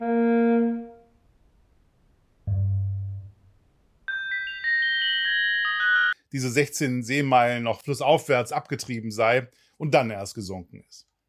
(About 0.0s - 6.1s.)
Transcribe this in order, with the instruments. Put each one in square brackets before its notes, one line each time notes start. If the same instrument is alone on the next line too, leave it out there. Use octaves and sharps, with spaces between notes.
[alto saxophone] A#3
[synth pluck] G2
[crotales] G6
B6
F7
A#6
G7
F#7
G#6
D#6
F#6
F6